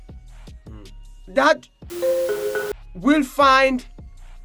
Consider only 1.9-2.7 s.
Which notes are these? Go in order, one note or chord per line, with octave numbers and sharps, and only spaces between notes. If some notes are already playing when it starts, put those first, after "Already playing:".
Already playing: F4
C5
G#4
G#4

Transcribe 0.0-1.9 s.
that